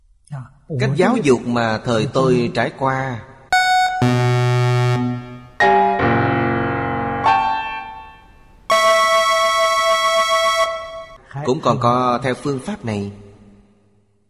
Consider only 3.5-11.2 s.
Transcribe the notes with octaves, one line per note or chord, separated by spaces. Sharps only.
F#5
B2
G3 F5 G#5 A#6
F#1 A#2
G5 A5 C#6
E5 C#6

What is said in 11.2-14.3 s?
Cũng còn có theo phương pháp này.